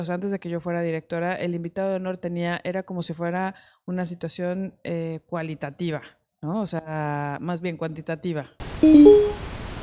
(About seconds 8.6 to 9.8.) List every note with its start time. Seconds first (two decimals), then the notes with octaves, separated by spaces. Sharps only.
8.83 D#4
8.94 D4
9.06 G#4